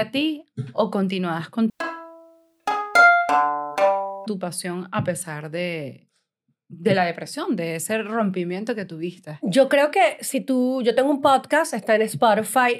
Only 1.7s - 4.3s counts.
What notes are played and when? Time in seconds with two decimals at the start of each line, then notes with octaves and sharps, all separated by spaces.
1.80 E4
2.67 G#4
2.95 F5
3.29 D3
3.78 G3